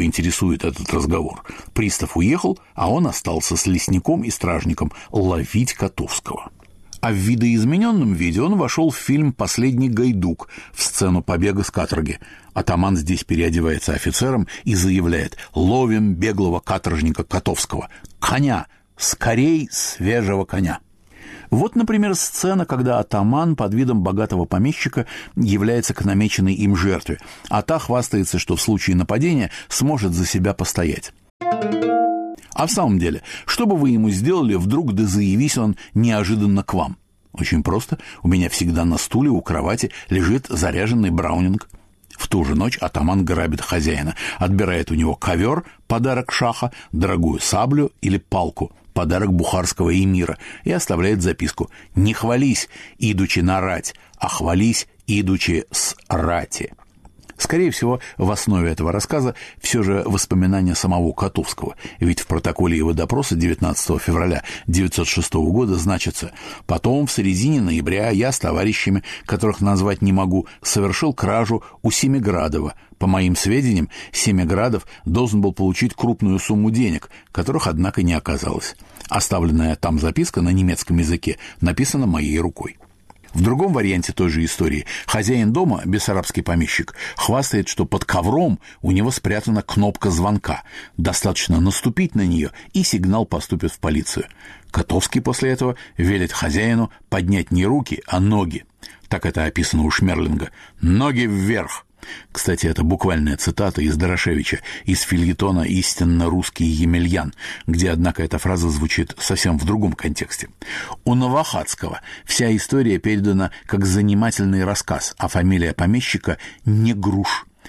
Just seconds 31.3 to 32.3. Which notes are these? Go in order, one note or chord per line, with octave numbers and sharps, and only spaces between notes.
F4
A3
G#3
E4
A#3